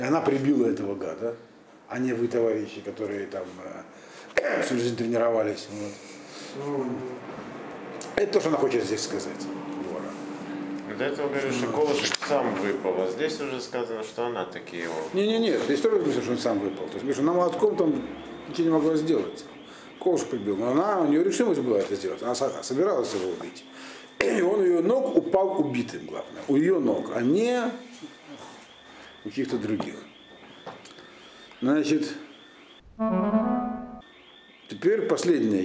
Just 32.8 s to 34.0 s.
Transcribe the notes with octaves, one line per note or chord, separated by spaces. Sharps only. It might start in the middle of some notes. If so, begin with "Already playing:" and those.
A3
F#3
G#3
A3
B3